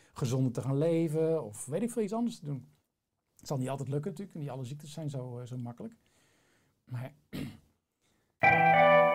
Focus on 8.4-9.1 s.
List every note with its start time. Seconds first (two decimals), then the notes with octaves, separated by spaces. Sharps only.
8.43 E3 E5 G5
8.73 B3 D5 F#5